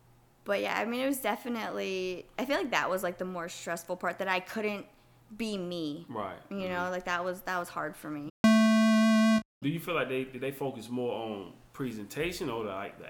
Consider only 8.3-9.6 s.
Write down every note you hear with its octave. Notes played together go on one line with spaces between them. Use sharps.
A3